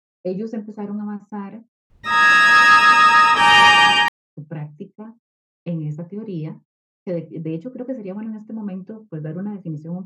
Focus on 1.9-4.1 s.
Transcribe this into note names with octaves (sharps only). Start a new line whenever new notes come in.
A#5 D#6 E6 G#6
G#5 A#5 D6 G6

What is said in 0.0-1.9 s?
ellos empezaron a basar